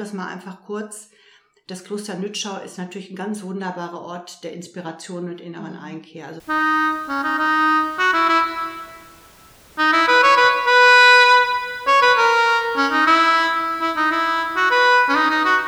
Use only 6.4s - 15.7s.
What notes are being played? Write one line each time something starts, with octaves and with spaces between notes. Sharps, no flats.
D#4
C#4
D#4
D#4
F#4
E4
E4
D#4
E4
B4
C#5
B4
B4
C#5
B4
A#4
C#4
D#4
E4
E4
D#4
E4
F#4
B4
C#4
D#4
D#4
F#4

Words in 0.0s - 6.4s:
das mal einfach kurz. Das Kloster Nütschau ist natürlich ein ganz wunderbarer Ort der Inspiration und inneren Einkehr. Also